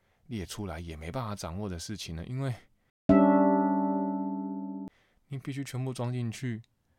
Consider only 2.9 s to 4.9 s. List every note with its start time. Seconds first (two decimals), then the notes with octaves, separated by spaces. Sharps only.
3.09 G3 C#4 D4 E5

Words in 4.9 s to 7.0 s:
你必须全部装进去，